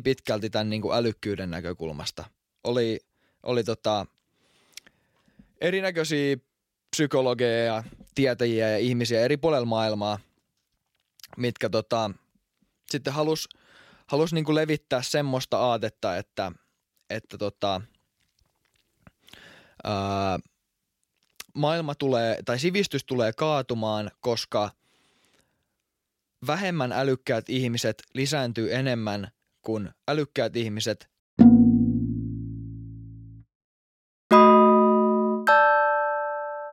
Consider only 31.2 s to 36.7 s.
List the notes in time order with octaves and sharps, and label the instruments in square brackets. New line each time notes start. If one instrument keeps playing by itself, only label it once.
[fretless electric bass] A1 A#3 B3
[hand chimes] A3 F#4 D#5 B5 D#6
D5 A5 E6 G6